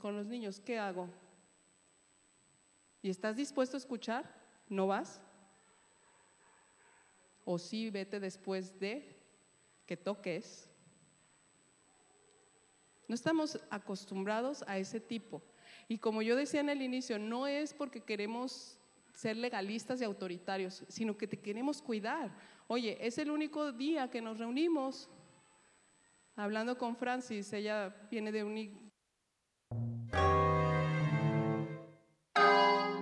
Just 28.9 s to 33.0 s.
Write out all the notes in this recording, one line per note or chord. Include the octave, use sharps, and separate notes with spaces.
A#2
F2 D#3 B3 C#4 G4 C5 C#5 D#5
A2 D3 A3
F3 G3 C4 G#4 F5 D#6 G6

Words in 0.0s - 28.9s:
con los niños. ¿Qué hago? ¿Y estás dispuesto a escuchar? ¿No vas? O sí, vete después de que toques no estamos acostumbrados a ese tipo. Y como yo decía en el inicio, no es porque queremos ser legalistas y autoritarios, sino que te queremos cuidar. Oye, es el único día que nos reunimos. Hablando con Francis, ella viene de